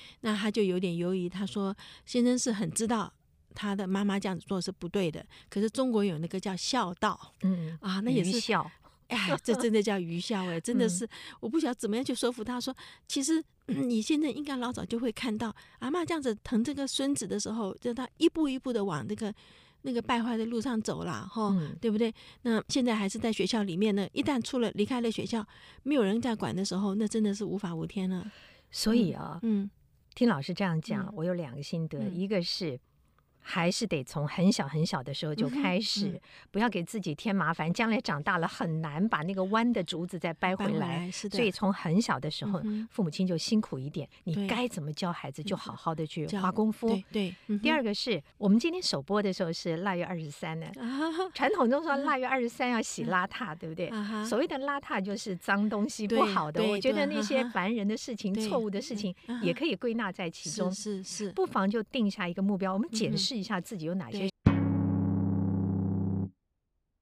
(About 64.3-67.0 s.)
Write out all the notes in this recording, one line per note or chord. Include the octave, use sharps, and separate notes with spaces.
G2 E3 C#4